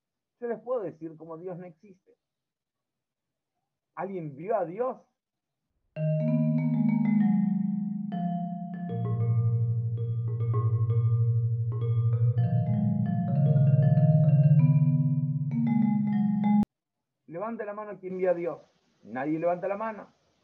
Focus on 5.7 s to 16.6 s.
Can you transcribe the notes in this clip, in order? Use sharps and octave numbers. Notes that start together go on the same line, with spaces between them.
D#3
A#3
B3
A#3
G#3
A#3
G#3
F#3
F3
F3
A#2
G#2
A#2
A#2
G#2
A#2
G#2
A#2
G#2
A#2
B2
F3
D#3
G#3
F#3
F3
C#3
D#3
A#2
C#3
D#3
F3
D#3
C#3
D#3
D#3
B3
A#3
G#3
G#3
G#3
F#3
G#3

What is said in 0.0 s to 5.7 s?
yo les puedo decir como Dios no existe. ¿Alguien vio a Dios?